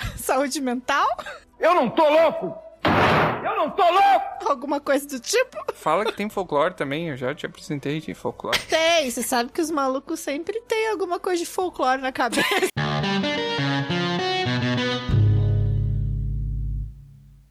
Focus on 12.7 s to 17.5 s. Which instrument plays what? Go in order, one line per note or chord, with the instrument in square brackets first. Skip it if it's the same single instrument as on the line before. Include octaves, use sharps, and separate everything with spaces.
[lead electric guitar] D2
G3
D4
A#4
C#3
F3
F#4
B2
B2
B3
[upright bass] G#1 C#3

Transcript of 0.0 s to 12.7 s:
saúde mental, Eu não tô louco! Não tô louco! alguma coisa do tipo. Fala que tem folclore também, eu já te apresentei de folclore. Tem, você sabe que os malucos sempre têm alguma coisa de folclore na cabeça.